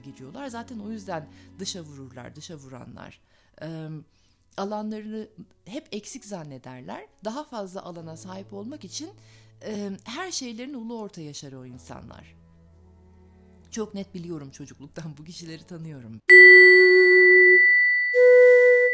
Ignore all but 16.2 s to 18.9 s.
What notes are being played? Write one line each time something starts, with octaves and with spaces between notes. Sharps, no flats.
F#4 B6
B4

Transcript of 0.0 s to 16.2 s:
giriyorlar. Zaten o yüzden dışa vururlar, dışa vuranlar. Ee, alanlarını hep eksik zannederler. Daha fazla alana sahip olmak için e, her şeylerin ulu orta yaşar o insanlar. Çok net biliyorum çocukluktan bu kişileri tanıyorum